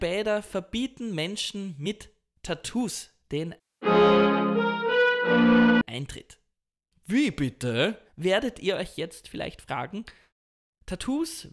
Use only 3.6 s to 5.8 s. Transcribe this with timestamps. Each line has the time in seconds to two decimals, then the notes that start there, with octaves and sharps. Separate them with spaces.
3.85 F3 G#3 C#4 G#4
4.55 A#4
4.90 B4
5.26 F3 A#3 D4 B4